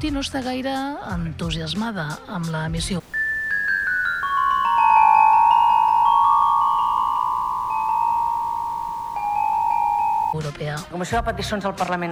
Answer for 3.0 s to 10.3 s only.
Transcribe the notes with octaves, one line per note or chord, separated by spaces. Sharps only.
A6
G#6
G6
F#6
F6
C#6
C6
C6
A#5
A5
A5
G#5
A5
A#5
B5
A5
A#5
C#6
D6
C#6
C6
B5
C6
B5
A5
A#5
G#5
A5
A#5
G#5
A5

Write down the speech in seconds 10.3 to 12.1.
europea. La Comissió de Peticions del Parlament